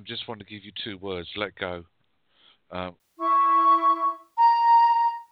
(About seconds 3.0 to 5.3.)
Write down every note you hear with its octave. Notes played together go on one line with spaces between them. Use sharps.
E4 C#6
A#5